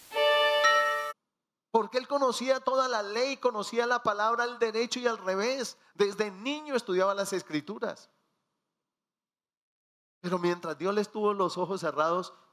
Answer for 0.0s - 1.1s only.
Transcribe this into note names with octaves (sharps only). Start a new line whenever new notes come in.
A4 D5
E6 A#6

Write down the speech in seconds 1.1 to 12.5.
Porque él conocía toda la ley, conocía la palabra al derecho y al revés. Desde niño estudiaba las escrituras. Pero mientras Dios le estuvo los ojos cerrados,